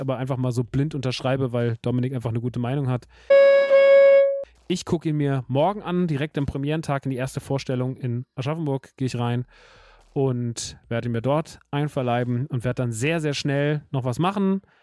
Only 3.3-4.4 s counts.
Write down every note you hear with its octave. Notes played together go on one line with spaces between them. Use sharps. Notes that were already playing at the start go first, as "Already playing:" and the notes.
Already playing: C#5
C#5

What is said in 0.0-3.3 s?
aber einfach mal so blind unterschreibe, weil Dominik einfach eine gute Meinung hat.